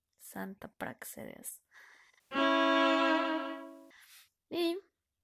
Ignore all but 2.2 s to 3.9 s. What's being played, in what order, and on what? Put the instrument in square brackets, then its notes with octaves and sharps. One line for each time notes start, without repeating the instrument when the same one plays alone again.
[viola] C#4 E4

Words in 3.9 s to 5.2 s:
Y